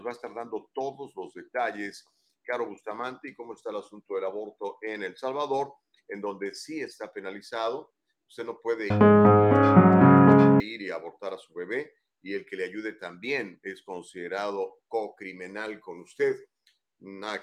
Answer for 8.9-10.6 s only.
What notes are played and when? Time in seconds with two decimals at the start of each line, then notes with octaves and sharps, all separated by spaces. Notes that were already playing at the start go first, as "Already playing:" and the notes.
Already playing: G#2
9.01 G#3
9.25 G#2
9.51 C#4
9.76 F#3
10.01 C#3
10.27 G#3